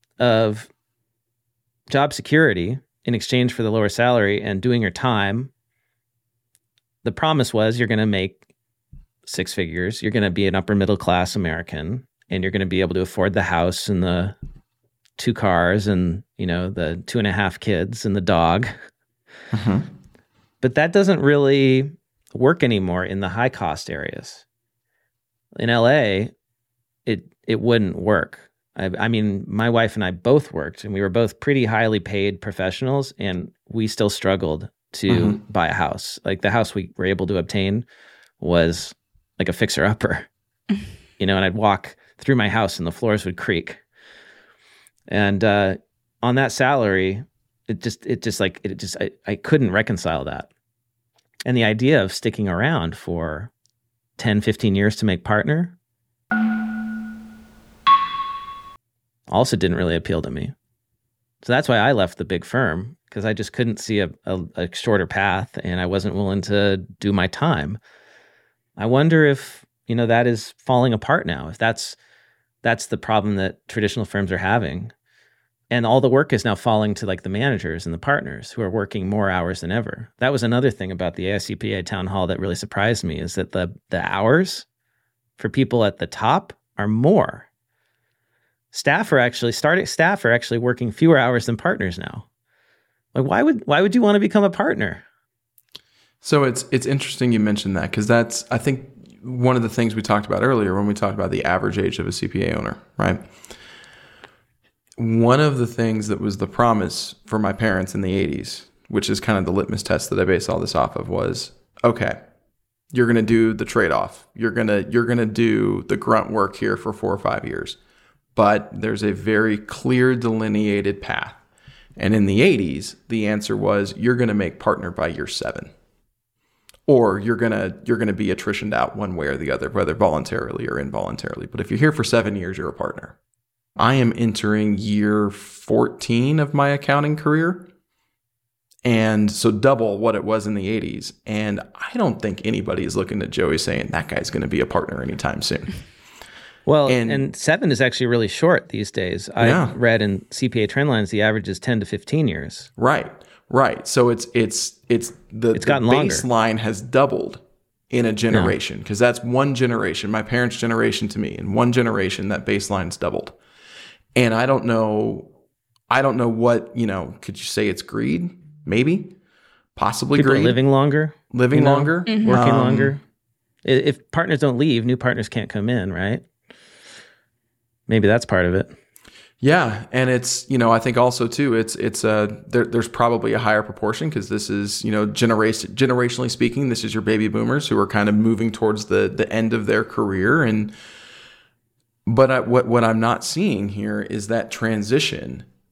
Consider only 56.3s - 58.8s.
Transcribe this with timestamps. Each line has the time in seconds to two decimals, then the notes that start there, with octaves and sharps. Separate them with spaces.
56.31 A3
57.87 C#6